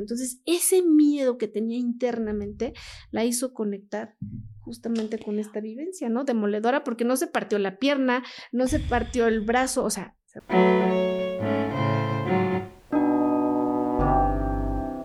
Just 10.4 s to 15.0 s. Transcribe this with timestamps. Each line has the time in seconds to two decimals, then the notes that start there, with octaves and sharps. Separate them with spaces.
10.50 F#3 A3 B4
10.88 C#5
11.40 G#2 A3 C#4
11.74 A2 C#3 C5
12.25 G#2 F#3 F4
12.93 B2 D4 D#4 D#5 G#5
13.99 G1 C3 E3 G4